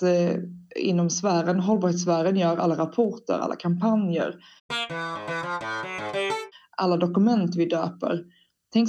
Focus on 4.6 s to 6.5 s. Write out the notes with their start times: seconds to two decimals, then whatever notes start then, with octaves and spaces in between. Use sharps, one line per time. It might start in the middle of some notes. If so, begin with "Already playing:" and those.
4.70 A#3
4.90 E3
5.15 G#2
5.28 E3
5.43 F3
5.61 A2
5.83 F#3
5.98 G#2
6.13 G3
6.30 A4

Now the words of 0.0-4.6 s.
eh, inom sfären, hållbarhetssfären gör, alla rapporter, alla kampanjer,